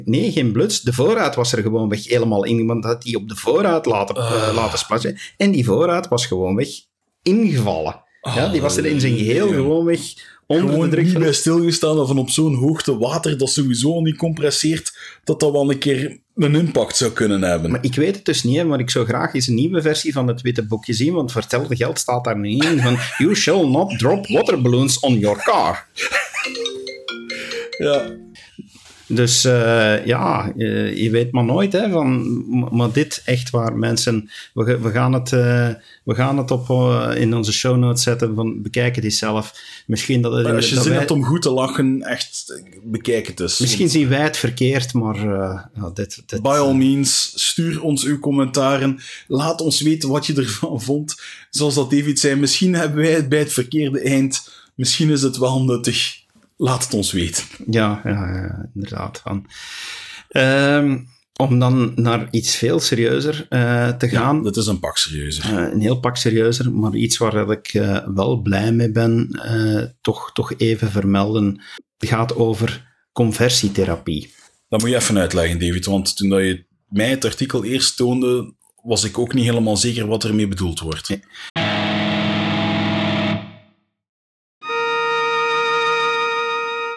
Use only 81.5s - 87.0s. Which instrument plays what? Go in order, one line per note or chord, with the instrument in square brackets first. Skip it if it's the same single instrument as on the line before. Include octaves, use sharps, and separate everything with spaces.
[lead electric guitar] G#2 E3
[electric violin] A#4 D#6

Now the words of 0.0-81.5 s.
Nee, geen bluts. De voorraad was er gewoon weg helemaal in. Iemand had die op de voorraad laten, uh. laten. En die voorraad was gewoon weg ingevallen. ja, die was er in zijn geheel gewoon weg onder gewoon de druk. niet bij stilgestaan of van op zo'n hoogte water dat sowieso niet compresseert, dat dat wel een keer een impact zou kunnen hebben. Maar ik weet het dus niet, maar ik zou graag eens een nieuwe versie van het witte boekje zien, want vertelde geld staat daar niet in van You shall not drop water balloons on your car. Ja. Dus uh, ja, je, je, weet maar nooit, hè, van, maar dit echt waar mensen, we, we gaan het, uh, we gaan het op in onze show notes zetten, van bekijk het eens zelf. Misschien dat maar als je zin wij, hebt om goed te lachen, echt bekijk het eens. Misschien zien wij het verkeerd, maar ja, dit, dit, By all means, stuur ons uw commentaren. Laat ons weten wat je ervan vond. Zoals dat David zei, misschien hebben wij het bij het verkeerde eind. Misschien is het wel nuttig laat het ons weten. Ja, ja, inderdaad. Van. Um, om dan naar iets veel serieuzer uh, te gaan. Ja, dat is een pak serieuzer. Uh, een heel pak serieuzer, maar iets waar ik uh, wel blij mee ben, toch, toch even vermelden. Het gaat over conversietherapie. Dat moet je even uitleggen, David, want toen dat je mij het artikel eerst toonde, was ik ook niet helemaal zeker wat ermee bedoeld wordt.